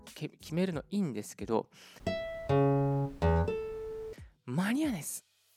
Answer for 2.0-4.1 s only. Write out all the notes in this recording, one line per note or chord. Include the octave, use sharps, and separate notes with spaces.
E5
C#3
E2
A4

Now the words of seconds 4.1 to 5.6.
間に合わないです。